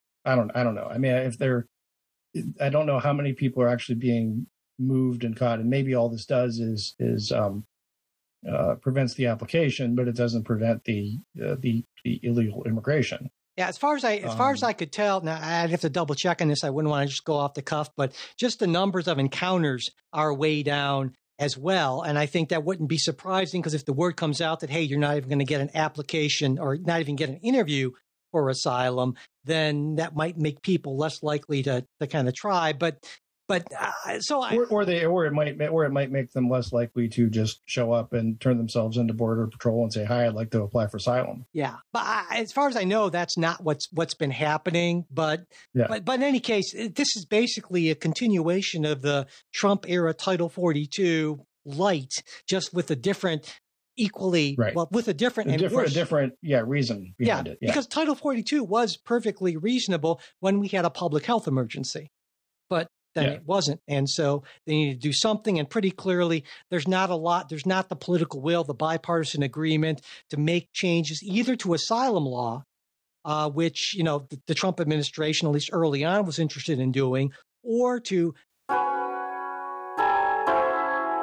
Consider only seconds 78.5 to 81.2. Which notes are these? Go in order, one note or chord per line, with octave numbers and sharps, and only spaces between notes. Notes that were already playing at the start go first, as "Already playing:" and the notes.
C#4 F#4 B4
G3 A4 G#5 A#5
C#4 E4 F#4 C5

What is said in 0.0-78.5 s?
I don't I don't know. I mean, if they're, I don't know how many people are actually being moved and caught, and maybe all this does is is um, uh, prevents the application, but it doesn't prevent the uh, the, the illegal immigration. Yeah, as far as I as far as um, I could tell, now I'd have to double check on this. I wouldn't want to just go off the cuff, but just the numbers of encounters are way down as well. And I think that wouldn't be surprising because if the word comes out that hey, you're not even going to get an application or not even get an interview for asylum, then that might make people less likely to to kind of try. But but uh, so I, or, or, they, or it might, or it might make them less likely to just show up and turn themselves into border patrol and say, "Hi, I'd like to apply for asylum." Yeah, but I, as far as I know, that's not what's what's been happening. But yeah. but but in any case, this is basically a continuation of the Trump era Title Forty Two light, just with a different equally right. well with a different a and different, different yeah reason yeah, it. Yeah, because Title 42 was perfectly reasonable when we had a public health emergency. Then yeah. it wasn't. And so they need to do something. And pretty clearly, there's not a lot, there's not the political will, the bipartisan agreement to make changes either to asylum law, uh, which, you know, the, the Trump administration, at least early on, was interested in doing, or to